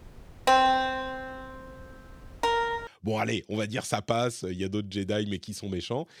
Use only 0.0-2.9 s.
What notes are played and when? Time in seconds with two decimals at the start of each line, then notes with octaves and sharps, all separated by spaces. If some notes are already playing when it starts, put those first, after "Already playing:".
0.47 C4
2.43 A#4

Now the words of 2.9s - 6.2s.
bon, allez, on va dire ça passe. Il y a d'autres Jedi, mais qui sont méchants.